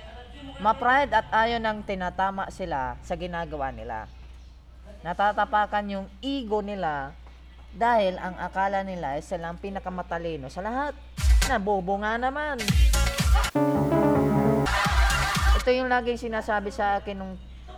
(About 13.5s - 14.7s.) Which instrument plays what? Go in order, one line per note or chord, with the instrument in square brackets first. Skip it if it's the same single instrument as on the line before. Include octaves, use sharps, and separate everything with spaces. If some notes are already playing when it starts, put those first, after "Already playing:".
[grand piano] C#3 [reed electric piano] D4
[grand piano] D2
[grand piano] G#3 [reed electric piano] E4
[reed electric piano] D4
[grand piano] D2 [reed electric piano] C#4
[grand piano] C#3 [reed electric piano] G#3
[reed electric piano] A3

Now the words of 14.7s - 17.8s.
Ito yung laging sinasabi sa akin nung